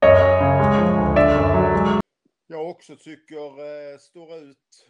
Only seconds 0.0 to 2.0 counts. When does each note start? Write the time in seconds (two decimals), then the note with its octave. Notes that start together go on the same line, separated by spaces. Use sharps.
0.02 F#2 C#5 D#5
0.22 F#2
0.41 C#3
0.60 G#3
0.78 F3
0.97 D2
1.16 D3 D5 E5
1.35 F#2
1.54 F#3
1.73 G#3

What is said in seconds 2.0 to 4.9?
jag också tycker eh, står ut.